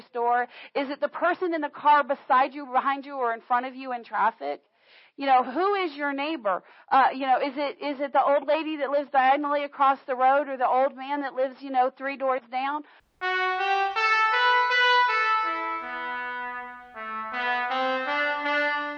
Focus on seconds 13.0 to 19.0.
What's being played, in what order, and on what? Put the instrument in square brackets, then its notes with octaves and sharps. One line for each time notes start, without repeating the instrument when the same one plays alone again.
[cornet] F#4
G4
A4
B4
B4
A4
E4
B3
A3
B3
C4
D4
D4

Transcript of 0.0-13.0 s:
store? Is it the person in the car beside you, behind you, or in front of you in traffic? You know, who is your neighbor? Uh, you know, is it is it the old lady that lives diagonally across the road or the old man that lives, you know, three doors down?